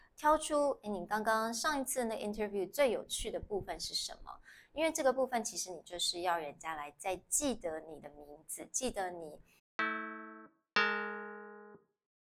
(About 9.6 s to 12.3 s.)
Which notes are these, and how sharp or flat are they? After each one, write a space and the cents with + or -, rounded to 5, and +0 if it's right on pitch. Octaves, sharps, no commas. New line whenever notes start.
A3 +0 E4 -30
G#3 +0 A#4 -25 A5 +0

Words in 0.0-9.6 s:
挑出，诶你刚刚上一次那 interview 最有趣的部分是什么？因为这个部分其实你就是要人家来再记得你的名字，记得你